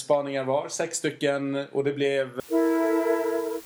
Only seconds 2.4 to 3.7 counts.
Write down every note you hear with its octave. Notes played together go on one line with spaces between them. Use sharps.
E4 A4 A#4